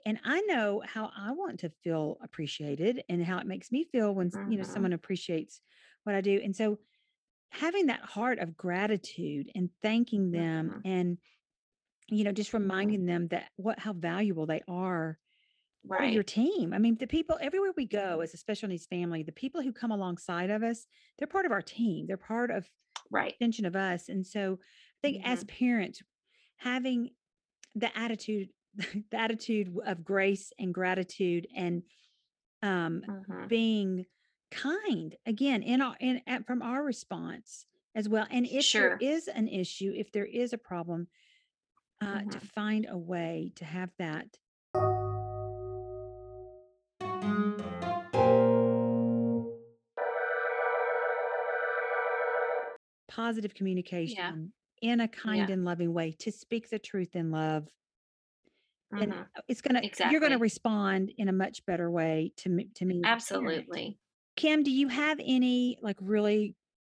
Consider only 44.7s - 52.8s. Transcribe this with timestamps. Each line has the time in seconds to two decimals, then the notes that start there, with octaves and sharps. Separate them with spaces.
44.75 G#1 F#4 D#5
47.01 F#4
47.22 G#3
47.59 F2
47.82 F4
48.13 A#2 A#3 G4 C5 G#5
49.97 A#4 B4 D5 E5 F#5 G5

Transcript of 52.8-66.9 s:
positive communication yeah. in a kind yeah. and loving way to speak the truth in love mm-hmm. and it's gonna exactly. you're gonna respond in a much better way to me to me absolutely kim do you have any like really